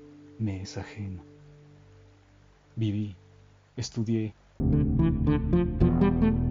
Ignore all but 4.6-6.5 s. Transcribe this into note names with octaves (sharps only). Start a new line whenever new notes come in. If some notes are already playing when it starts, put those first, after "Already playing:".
Already playing: E1 D2 C3
D3
E3
D3
F3
E1 E2 B2 F3
G3
A3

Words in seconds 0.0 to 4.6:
me es ajeno. Viví, estudié,